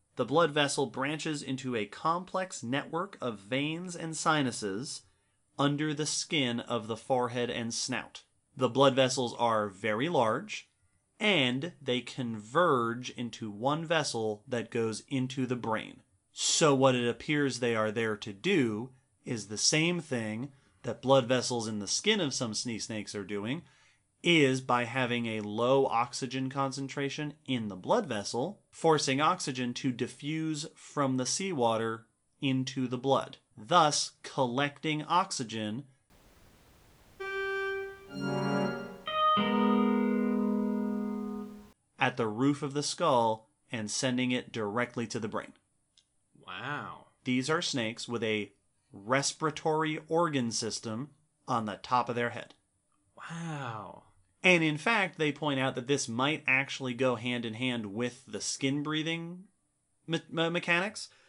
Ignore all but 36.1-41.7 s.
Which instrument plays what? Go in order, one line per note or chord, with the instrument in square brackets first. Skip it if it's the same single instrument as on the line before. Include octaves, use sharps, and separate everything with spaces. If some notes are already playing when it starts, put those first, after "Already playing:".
[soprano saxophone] G4
[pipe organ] C#3 F#3 G3 A#3 C#4 F6
[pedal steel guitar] D#5
G#3 B3 A#4